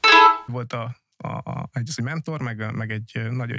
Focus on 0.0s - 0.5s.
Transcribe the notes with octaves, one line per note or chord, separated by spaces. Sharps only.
E4 G#4 A4